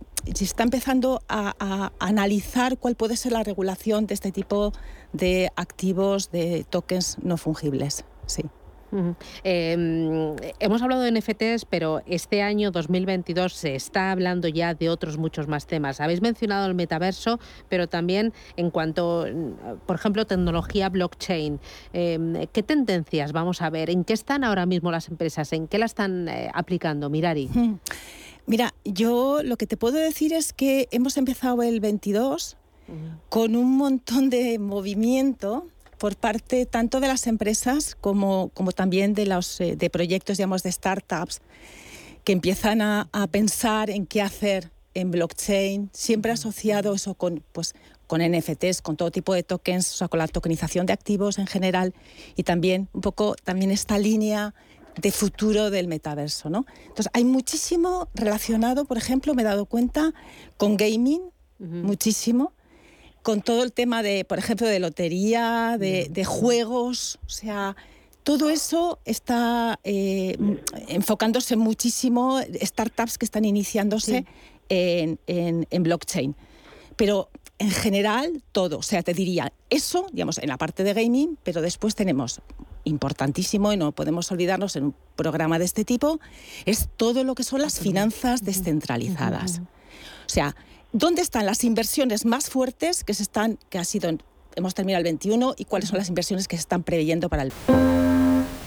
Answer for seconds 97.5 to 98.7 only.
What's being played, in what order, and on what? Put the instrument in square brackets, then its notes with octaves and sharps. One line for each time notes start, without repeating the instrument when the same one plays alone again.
[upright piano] F2 C4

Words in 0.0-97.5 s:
se está empezando a, analizar cuál puede ser la regulación de este tipo de activos, de tokens no fungibles. Sí. Em, hemos hablado de NFTs, pero este año 2022 se está hablando ya de otros muchos más temas. Habéis mencionado el metaverso, pero también en cuanto, por ejemplo, tecnología blockchain. Em, ¿Qué tendencias vamos a ver? ¿En qué están ahora mismo las empresas? ¿En qué la están eh, aplicando? Mirari. Mira, yo lo que te puedo decir es que hemos empezado el 22 con un montón de movimiento por parte tanto de las empresas como, como también de los eh, de proyectos, digamos, de startups que empiezan a, pensar en qué hacer en blockchain, siempre asociado eso con, pues, con NFTs, con todo tipo de tokens, o sea, con la tokenización de activos en general y también un poco también esta línea de futuro del metaverso, ¿no? Entonces, hay muchísimo relacionado, por ejemplo, me he dado cuenta con gaming, muchísimo, con todo el tema de, por ejemplo, de lotería, de, juegos, o sea, todo eso está eh, enfocándose muchísimo, startups que están iniciándose en, blockchain. Pero en general, todo. O sea, te diría, eso, digamos, en la parte de gaming, pero después tenemos importantísimo y no podemos olvidarnos en un programa de este tipo, es todo lo que son las finanzas descentralizadas. O sea, ¿Dónde están las inversiones más fuertes que se están, que ha sido, hemos terminado el 21 y cuáles son las inversiones que se están preveyendo para el